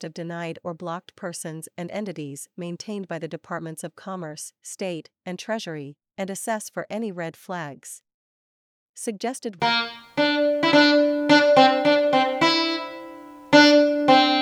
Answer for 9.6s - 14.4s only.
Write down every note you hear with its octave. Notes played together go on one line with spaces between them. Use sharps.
A#3
D4
E4
D4
D4
C4
D4
C4
E4
D4
C4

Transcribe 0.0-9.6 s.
of denied or blocked persons and entities maintained by the Departments of Commerce, State, and Treasury, and assess for any red flags. Suggested